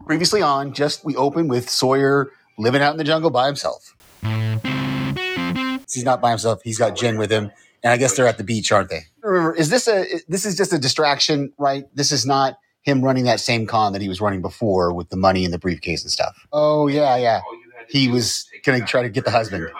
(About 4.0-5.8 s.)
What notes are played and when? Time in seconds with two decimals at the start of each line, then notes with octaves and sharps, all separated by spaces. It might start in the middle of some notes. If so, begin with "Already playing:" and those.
4.24 A2
4.65 C#2 C4
5.17 F#4
5.37 F3 C4
5.56 C4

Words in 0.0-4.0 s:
Previously on, just we open with Sawyer living out in the jungle by himself.